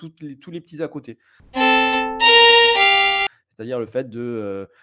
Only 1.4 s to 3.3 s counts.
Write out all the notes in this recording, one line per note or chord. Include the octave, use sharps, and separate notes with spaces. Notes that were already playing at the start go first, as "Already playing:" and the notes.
C4 A4
A#4 A#5
G4 F5